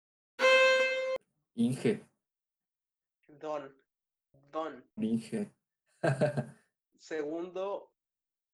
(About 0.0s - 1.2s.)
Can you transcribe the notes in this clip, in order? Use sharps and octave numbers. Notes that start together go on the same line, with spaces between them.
C5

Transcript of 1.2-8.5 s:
Inge, Don. Don. Inge. Segundo,